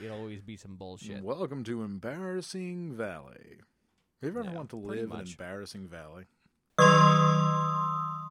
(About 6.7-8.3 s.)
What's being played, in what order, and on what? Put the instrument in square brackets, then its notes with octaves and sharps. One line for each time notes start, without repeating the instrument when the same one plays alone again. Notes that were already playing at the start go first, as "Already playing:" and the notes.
[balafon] D#3 F#3 [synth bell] C6 D#6 E6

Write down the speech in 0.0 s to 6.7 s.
It'll always be some bullshit. Welcome to Embarrassing Valley. Have you ever want to live in. Embarrassing Valley?